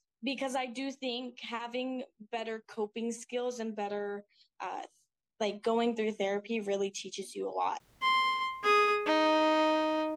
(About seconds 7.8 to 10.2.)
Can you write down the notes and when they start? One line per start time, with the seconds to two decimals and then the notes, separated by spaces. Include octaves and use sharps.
8.02 C6
8.63 G#4 D#6
9.06 D#4